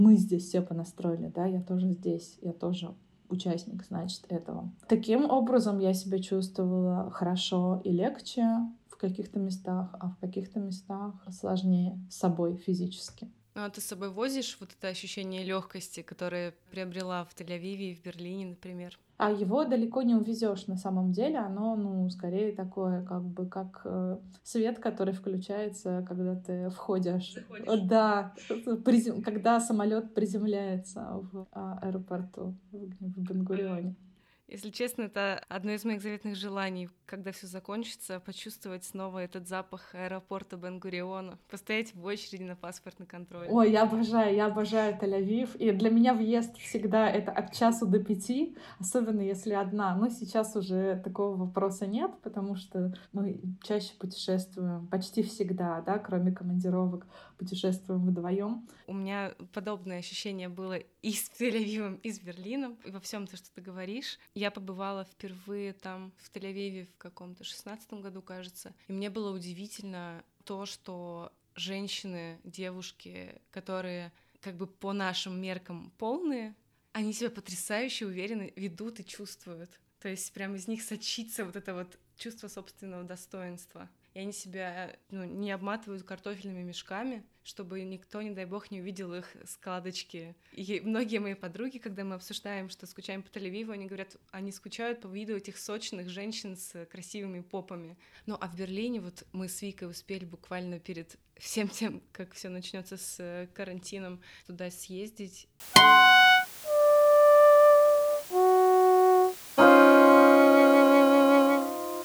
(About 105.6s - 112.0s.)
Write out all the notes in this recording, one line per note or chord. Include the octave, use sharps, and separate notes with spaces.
F#5 C6
D5
F#4
C#4 D#4 F4 C5